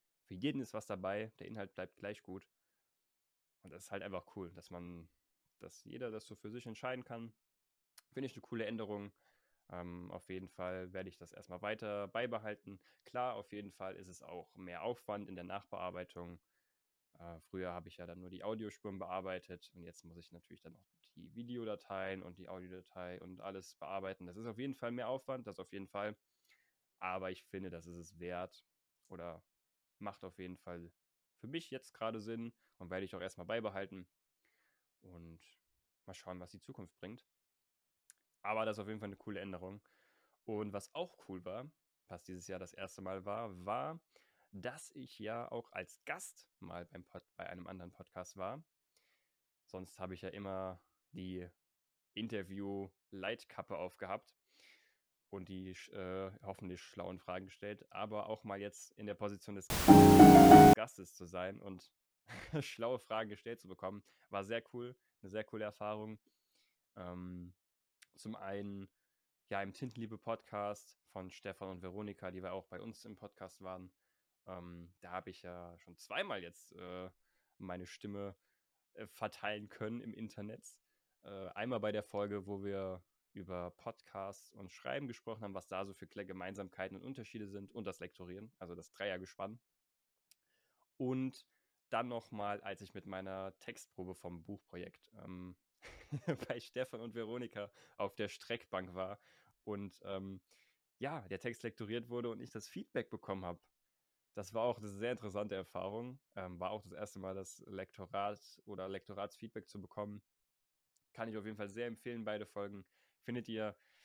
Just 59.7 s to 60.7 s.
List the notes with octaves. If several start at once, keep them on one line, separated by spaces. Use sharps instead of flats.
F#2 D#3 G#3 G5
F#2 D#3 G#3 F#5
F5
D#3 G#3 F#5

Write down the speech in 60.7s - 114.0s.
Gastes zu sein und schlaue Fragen gestellt zu bekommen, war sehr cool, eine sehr coole Erfahrung. Ähm, zum einen ja im Tintenliebe-Podcast von Stefan und Veronika, die wir auch bei uns im Podcast waren, ähm, da habe ich ja schon zweimal jetzt äh, meine Stimme äh, verteilen können im Internet. Äh, einmal bei der Folge, wo wir über Podcasts und Schreiben gesprochen haben, was da so für Gemeinsamkeiten und Unterschiede sind und das Lektorieren, also das Dreiergespann. Und dann nochmal, als ich mit meiner Textprobe vom Buchprojekt ähm, bei Stefan und Veronika auf der Streckbank war und ähm, ja, der Text lektoriert wurde und ich das Feedback bekommen habe das war auch eine sehr interessante Erfahrung. Ähm, war auch das erste Mal, das Lektorat oder Lektoratsfeedback zu bekommen. Kann ich auf jeden Fall sehr empfehlen. Beide Folgen findet ihr